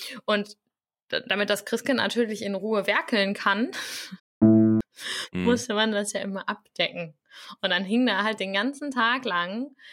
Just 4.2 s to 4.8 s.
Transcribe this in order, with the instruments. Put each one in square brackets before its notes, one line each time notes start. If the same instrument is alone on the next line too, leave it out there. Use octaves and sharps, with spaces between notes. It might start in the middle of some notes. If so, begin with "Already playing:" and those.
[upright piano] A2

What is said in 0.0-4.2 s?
Und damit das Christkind natürlich in Ruhe werkeln kann,